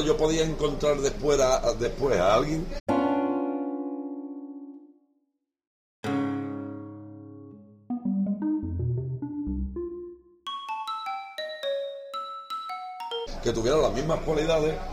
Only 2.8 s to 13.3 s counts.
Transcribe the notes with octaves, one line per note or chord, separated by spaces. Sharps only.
B3 C#4 D4 F4
G#2 C#3
B3
G3
G#3
D#4
F2
B2
C3
D4
C2
F4
C#6
A5
E6
G5
D#5
C#5
E6
E6
F#5
A#5
A#4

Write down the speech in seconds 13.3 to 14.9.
que tuviera las mismas cualidades